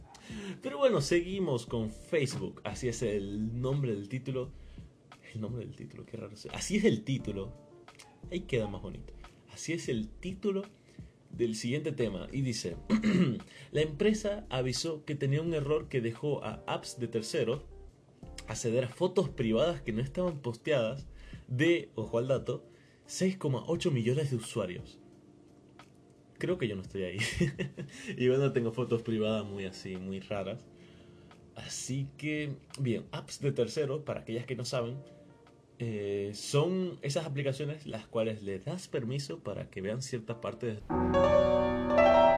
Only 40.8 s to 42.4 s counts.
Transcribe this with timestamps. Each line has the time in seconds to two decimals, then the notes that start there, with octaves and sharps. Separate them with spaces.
40.90 E2 B2 F#3
41.14 C#5
41.24 D5
41.90 D5
41.98 E5
42.06 G5
42.14 A#5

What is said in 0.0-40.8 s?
Pero bueno, seguimos con Facebook. Así es el nombre del título. El nombre del título, qué raro. Así es el título. Ahí queda más bonito. Así es el título del siguiente tema. Y dice, la empresa avisó que tenía un error que dejó a apps de terceros acceder a fotos privadas que no estaban posteadas de, ojo al dato, 6,8 millones de usuarios. Creo que yo no estoy ahí. y bueno, tengo fotos privadas muy así, muy raras. Así que, bien, apps de terceros, para aquellas que no saben, eh, son esas aplicaciones las cuales le das permiso para que vean cierta parte de